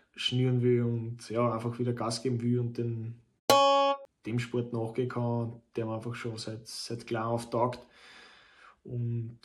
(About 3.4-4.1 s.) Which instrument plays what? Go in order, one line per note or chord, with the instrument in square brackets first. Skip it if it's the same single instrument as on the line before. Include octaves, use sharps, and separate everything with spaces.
[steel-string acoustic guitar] C#4